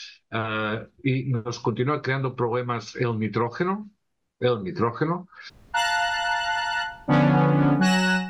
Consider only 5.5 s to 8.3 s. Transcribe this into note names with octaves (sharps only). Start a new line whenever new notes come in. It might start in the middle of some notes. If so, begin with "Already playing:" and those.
F5 A5 A#5 F#6
D3 F3 B3 C#4 D4
F#3 G#5 F#6 A#6 E7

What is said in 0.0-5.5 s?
eh, y nos continúa creando problemas el nitrógeno, el nitrógeno.